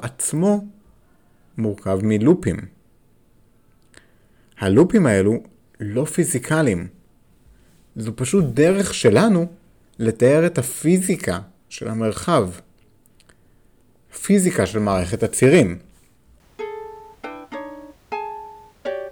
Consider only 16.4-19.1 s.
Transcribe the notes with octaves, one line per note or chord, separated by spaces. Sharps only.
G#4 A4
D4 E4 B4 G5
D4 D#4 C#5
G#4 G#5 A5
F#4 G4 C#5 D5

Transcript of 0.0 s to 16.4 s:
עצמו מורכב מלופים. הלופים האלו לא פיזיקליים. זו פשוט דרך שלנו לתאר את הפיזיקה של המרחב. פיזיקה של מערכת הצירים.